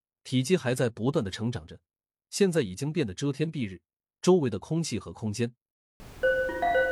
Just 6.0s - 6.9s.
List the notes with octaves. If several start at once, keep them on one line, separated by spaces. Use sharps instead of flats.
C5
F4
F5
C5